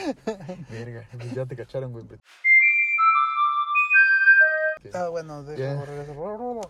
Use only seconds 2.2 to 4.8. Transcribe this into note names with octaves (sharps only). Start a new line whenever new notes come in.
C7
D7
E6
D6
D#7
G6
D#5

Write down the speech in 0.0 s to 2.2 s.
Verga, pues ya te cacharon, güey.